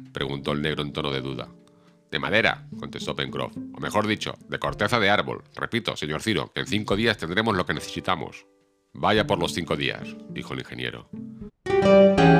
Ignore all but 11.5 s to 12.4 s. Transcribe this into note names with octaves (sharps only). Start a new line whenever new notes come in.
F#4 G4
G3 D5
E3 C#4 G4 G#4 F#5 G5